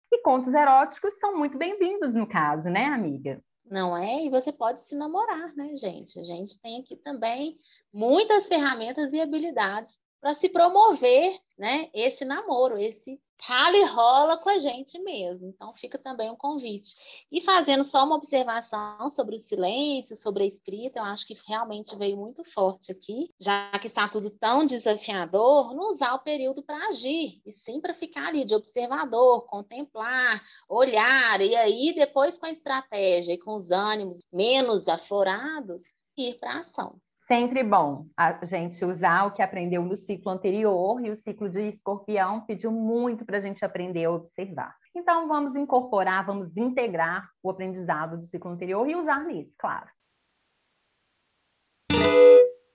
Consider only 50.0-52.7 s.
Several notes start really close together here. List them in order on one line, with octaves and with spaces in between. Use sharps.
D4 A#4 G#4 E5 B4